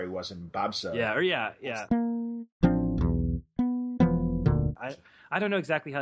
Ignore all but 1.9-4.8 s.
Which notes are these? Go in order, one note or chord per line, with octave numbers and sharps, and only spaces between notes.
A#3
A1 F3 C4 D4
B1 E2
B3
E1 E3 F3 B3
F1 D2 A#2 D3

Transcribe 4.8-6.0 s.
I I don't know exactly how.